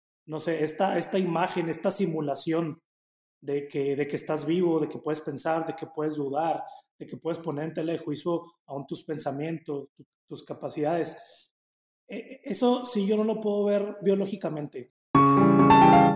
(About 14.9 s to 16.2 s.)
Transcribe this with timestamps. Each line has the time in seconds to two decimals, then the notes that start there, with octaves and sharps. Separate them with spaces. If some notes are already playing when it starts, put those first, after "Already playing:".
15.15 C#3 C#6
15.37 E3 G3
15.59 C#3 C#6
15.70 A5
15.81 E3 G3 G5
15.93 F5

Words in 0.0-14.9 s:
no sé, esta, esta imagen, esta simulación de que, de que estás vivo, de que puedes pensar, de que puedes dudar, de que puedes poner en tela de juicio aún tus pensamientos, tus capacidades. Eh, eso sí yo no lo puedo ver biológicamente.